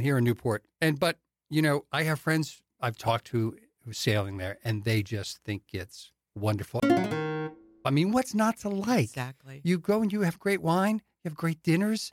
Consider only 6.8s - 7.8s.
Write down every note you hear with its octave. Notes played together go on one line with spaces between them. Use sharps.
C#4
F4
F#3
G#3
D#3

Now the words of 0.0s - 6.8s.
here in Newport. And but you know, I have friends I've talked to who's sailing there, and they just think it's wonderful.